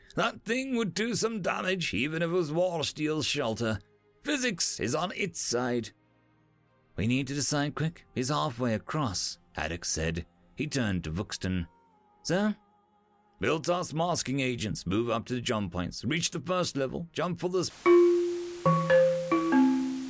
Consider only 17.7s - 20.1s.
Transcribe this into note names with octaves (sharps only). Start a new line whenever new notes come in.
F4
E3
C5
E4
C4